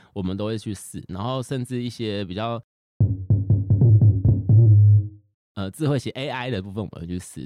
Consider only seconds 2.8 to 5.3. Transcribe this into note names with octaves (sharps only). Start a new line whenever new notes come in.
F#2
F#2
F#2
F#2
A#2
G#2
G#2
F#2
E2
F#2
G#2
A#2
G#2